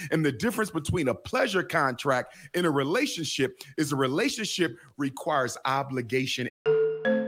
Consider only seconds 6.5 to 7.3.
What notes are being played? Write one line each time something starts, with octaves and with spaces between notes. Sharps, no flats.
D#3 A4
A3 C4 C5